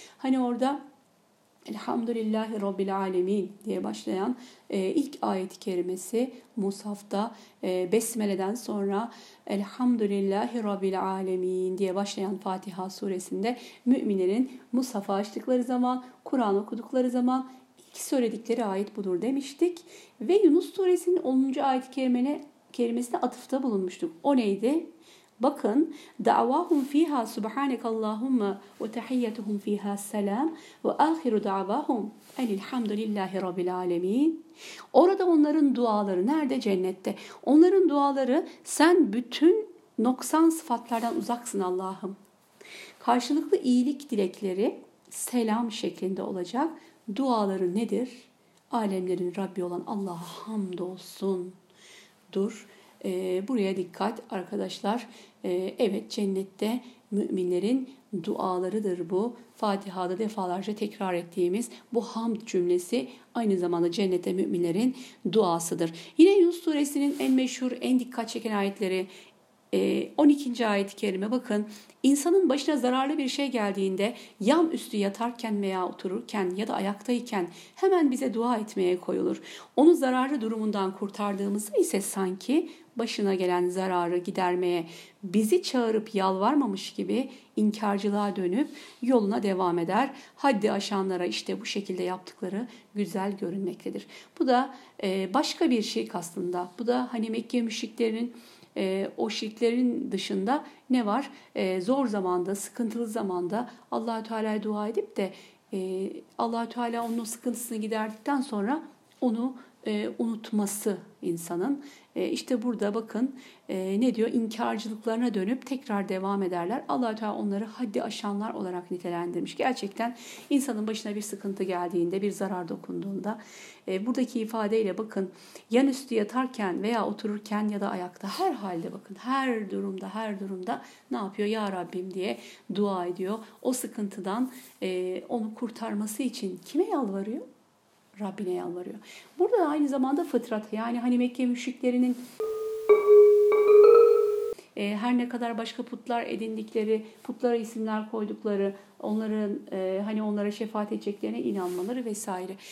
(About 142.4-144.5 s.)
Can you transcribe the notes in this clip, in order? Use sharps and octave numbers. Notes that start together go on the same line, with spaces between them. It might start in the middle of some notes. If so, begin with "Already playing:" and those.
Already playing: A4
G#4
G#4
A4
A#4
A#4